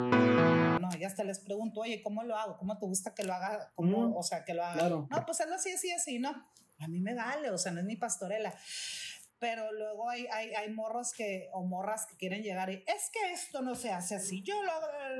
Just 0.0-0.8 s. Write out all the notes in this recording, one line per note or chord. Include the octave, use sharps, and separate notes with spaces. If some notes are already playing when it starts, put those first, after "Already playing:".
Already playing: B2
A2 B3 B4
E3